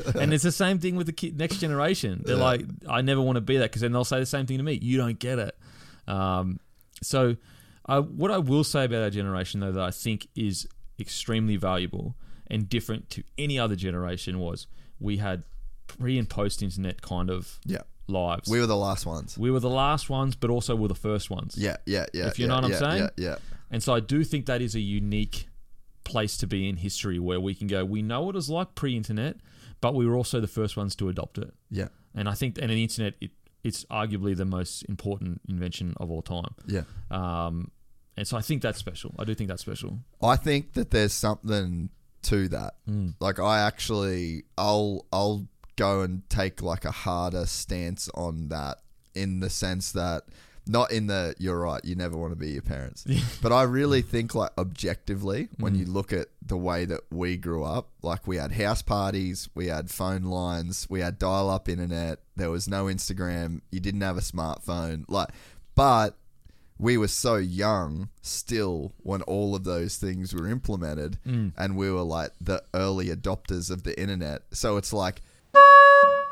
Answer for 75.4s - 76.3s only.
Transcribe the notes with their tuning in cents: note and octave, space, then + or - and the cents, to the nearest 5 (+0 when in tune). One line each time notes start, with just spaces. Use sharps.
C#5 +25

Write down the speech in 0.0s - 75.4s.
and it's the same thing with the kid, next generation. They're Yeah. like, I never want to be that because then they'll say the same thing to me. You don't get it. Um, so, uh, what I will say about our generation, though, that I think is extremely valuable and different to any other generation was we had pre and post internet kind of Yeah. lives. We were the last ones. We were the last ones, but also were the first ones. Yeah, yeah, yeah. If you yeah, know what I'm saying? Yeah, yeah. And so I do think that is a unique place to be in history where we can go, we know what it's like pre internet, but we were also the first ones to adopt it. Yeah. And I think, and the internet, it, it's arguably the most important invention of all time. Yeah. Um, and so I think that's special. I do think that's special. I think that there's something to that. Mm. Like I actually I'll I'll go and take like a harder stance on that in the sense that not in the you're right, you never want to be your parents. but I really think like objectively when Mm. you look at the way that we grew up, like we had house parties, we had phone lines, we had dial up internet, there was no Instagram, you didn't have a smartphone. Like but we were so young still when all of those things were implemented Mm. and we were like the early adopters of the internet so it's like